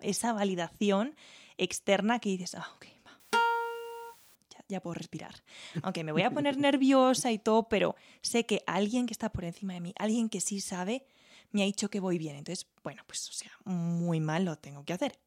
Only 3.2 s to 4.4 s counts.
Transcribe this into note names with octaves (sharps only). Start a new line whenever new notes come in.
A#4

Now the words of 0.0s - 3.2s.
Esa validación externa que dices, ah, ok,